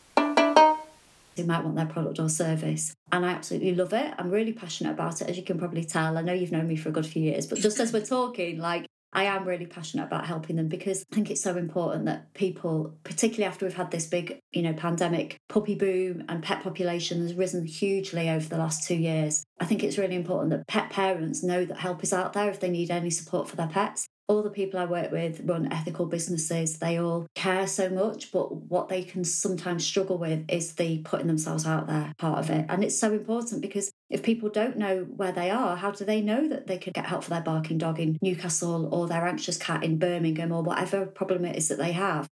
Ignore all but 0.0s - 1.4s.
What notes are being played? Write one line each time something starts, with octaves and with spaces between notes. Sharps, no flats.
D4 E4
D4 E4
D#4